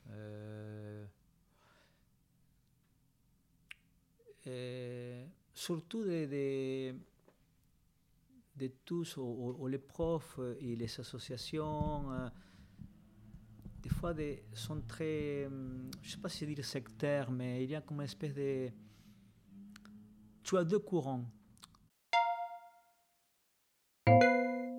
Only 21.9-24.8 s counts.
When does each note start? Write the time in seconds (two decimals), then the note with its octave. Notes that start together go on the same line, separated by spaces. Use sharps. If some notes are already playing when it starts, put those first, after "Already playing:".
22.13 F5 A#5
24.07 A2 B3 C5 F5
24.21 B4 C7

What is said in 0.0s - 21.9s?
Euh... Euh... surtout des. De, de tous, ou, ou, les profs et les associations. Euh, des fois des, sont très, hum, je ne sais pas si dire sectaires, mais il y a comme une espèce de... Tu as deux courants.